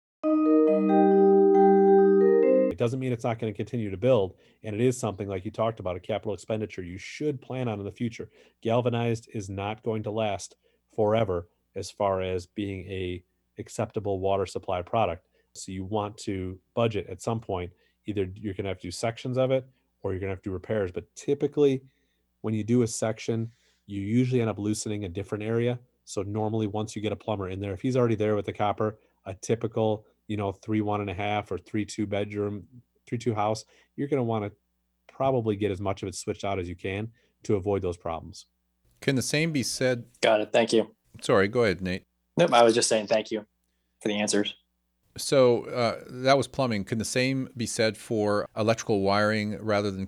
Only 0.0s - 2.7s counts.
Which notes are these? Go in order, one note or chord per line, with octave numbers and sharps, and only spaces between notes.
D#4 D#5
D#4 A#4
G3 D#4 D#5
G3 G4 G5
D#4
D#4
G3 G4 G5
G3
G4
D#4
D#4 A#4
G3 C4 C5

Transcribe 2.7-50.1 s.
It doesn't mean it's not going to continue to build. And it is something like you talked about a capital expenditure you should plan on in the future. Galvanized is not going to last forever as far as being a acceptable water supply product. So you want to budget at some point. Either you're going to have to do sections of it or you're going to have to do repairs. But typically, when you do a section, you usually end up loosening a different area. So normally, once you get a plumber in there, if he's already there with the copper, a typical, you know, three one and a half or three two bedroom, three two house, you're going to want to probably get as much of it switched out as you can to avoid those problems. Can the same be said? Got it. Thank you. Sorry, go ahead, Nate. Nope, I was just saying thank you for the answers. So uh, that was plumbing. Can the same be said for electrical wiring rather than